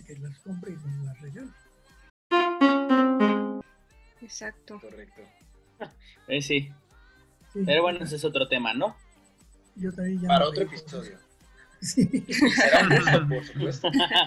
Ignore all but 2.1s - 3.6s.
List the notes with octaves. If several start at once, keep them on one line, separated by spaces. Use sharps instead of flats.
F4
C#4
C4
G#3